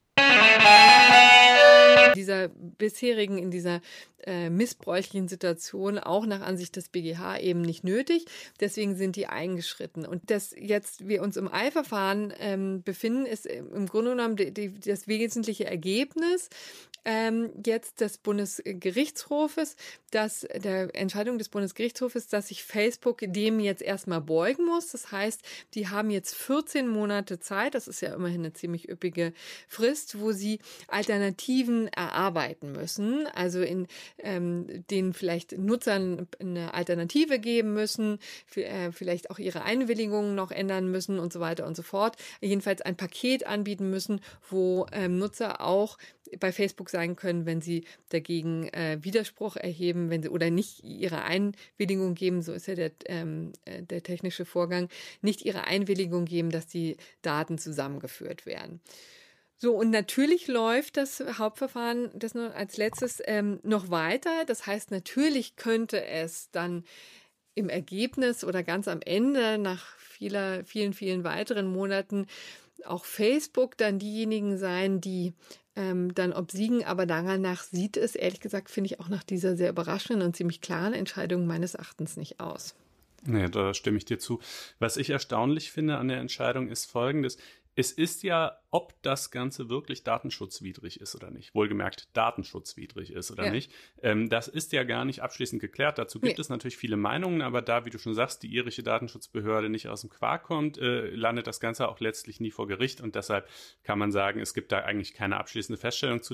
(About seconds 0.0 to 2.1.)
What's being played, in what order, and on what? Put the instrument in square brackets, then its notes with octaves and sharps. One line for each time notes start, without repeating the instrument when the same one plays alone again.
[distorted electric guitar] C#4
B3
G#3
A3
A3
[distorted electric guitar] G#3 [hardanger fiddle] G#5
[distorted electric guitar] A3
B3
B3
[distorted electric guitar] B3 [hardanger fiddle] F#5
[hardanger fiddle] D5
[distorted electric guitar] B3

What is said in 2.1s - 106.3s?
dieser bisherigen, in dieser äh, missbräuchlichen Situation auch nach Ansicht des BGH eben nicht nötig. Deswegen sind die eingeschritten. Und dass jetzt wir uns im Eilverfahren ähm, befinden, ist im Grunde genommen die, die, das wesentliche Ergebnis ähm, jetzt des Bundesgerichtshofes, dass der Entscheidung des Bundesgerichtshofes, dass sich Facebook dem jetzt erstmal beugen muss. Das heißt, die haben jetzt 14 Monate Zeit, das ist ja immerhin eine ziemlich üppige Frist, wo sie Alternativen erarbeiten müssen, also in ähm, denen vielleicht Nutzern eine Alternative geben müssen, äh, vielleicht auch ihre Einwilligungen noch ändern müssen und so weiter und so fort. Jedenfalls ein Paket anbieten müssen, wo ähm, Nutzer auch bei Facebook sein können, wenn sie dagegen äh, Widerspruch erheben, wenn sie oder nicht ihre Einwilligung geben, so ist ja der, ähm, äh, der technische Vorgang, nicht ihre Einwilligung geben, dass die Daten zusammengeführt werden. So, und natürlich läuft das Hauptverfahren, das nur als letztes, ähm, noch weiter. Das heißt, natürlich könnte es dann im Ergebnis oder ganz am Ende nach vieler, vielen, vielen weiteren Monaten auch Facebook dann diejenigen sein, die ähm, dann obsiegen. Aber danach sieht es, ehrlich gesagt, finde ich auch nach dieser sehr überraschenden und ziemlich klaren Entscheidung meines Erachtens nicht aus. Nee, da stimme ich dir zu. Was ich erstaunlich finde an der Entscheidung ist folgendes es ist ja, ob das Ganze wirklich datenschutzwidrig ist oder nicht. Wohlgemerkt, datenschutzwidrig ist oder ja. nicht. Ähm, das ist ja gar nicht abschließend geklärt. Dazu gibt nee. es natürlich viele Meinungen, aber da, wie du schon sagst, die irische Datenschutzbehörde nicht aus dem Quark kommt, äh, landet das Ganze auch letztlich nie vor Gericht und deshalb kann man sagen, es gibt da eigentlich keine abschließende Feststellung zu.